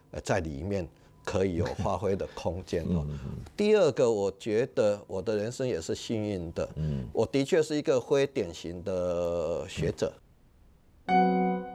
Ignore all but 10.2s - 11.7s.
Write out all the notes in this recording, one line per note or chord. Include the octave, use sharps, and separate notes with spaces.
F#3 B3 C4 F#5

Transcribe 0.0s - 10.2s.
在里面。可以有发挥的空间哦。第二个，我觉得我的人生也是幸运的。嗯，我的确是一个非典型的学者。